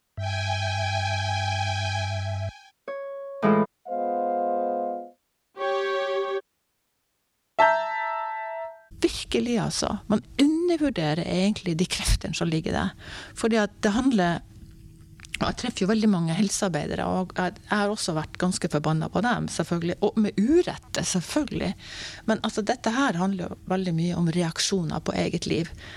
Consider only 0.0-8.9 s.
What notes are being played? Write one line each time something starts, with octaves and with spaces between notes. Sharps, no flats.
G2 E5 G5 G#5
C#5
A2 E3 G#3 E4 F4 A4
G#3 B3 F4 C5 D#5 F5
G4 C#5
E5 A5 A#5 G6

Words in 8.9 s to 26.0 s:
Virkelig, altså. Man undervurderer egentlig de kreftene som ligger der. Fordi at det handler jeg treffer jo veldig mange helsearbeidere, og jeg har også vært ganske forbanna på dem, selvfølgelig. Og med urette, selvfølgelig. Men altså, dette her handler jo veldig mye om reaksjoner på eget liv.